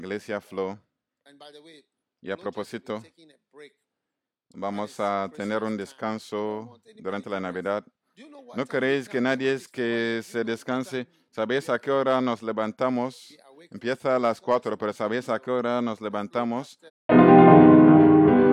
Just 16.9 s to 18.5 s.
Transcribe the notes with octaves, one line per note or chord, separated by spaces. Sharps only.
C3 F3 G#3 B3 D#4
F4
G4
F4
G2 D#3 G#3 B3 D#4
G2 D#3 G3
G#2 G3 B3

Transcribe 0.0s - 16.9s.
iglesia Flow? Y a propósito, vamos a tener un descanso durante la Navidad. ¿No queréis que nadie es que se descanse? ¿Sabéis a qué hora nos levantamos? Empieza a las cuatro, pero ¿sabéis a qué hora nos levantamos